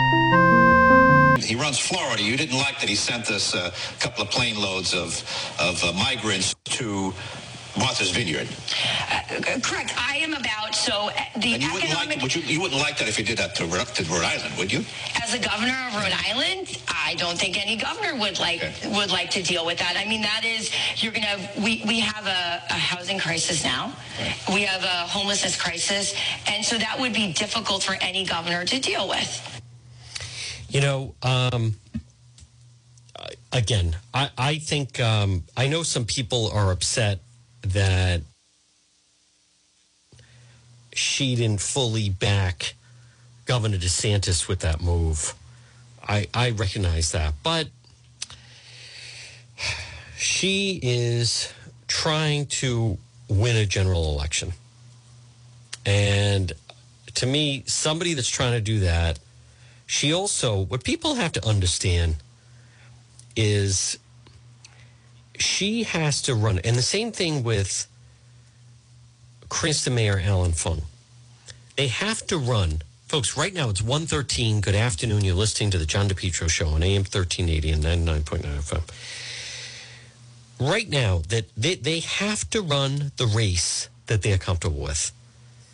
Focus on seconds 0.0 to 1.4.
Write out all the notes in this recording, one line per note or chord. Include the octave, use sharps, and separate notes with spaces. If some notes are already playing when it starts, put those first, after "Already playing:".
Already playing: C3 A#5
E4
F3 C5
A#3
F2
C4
D3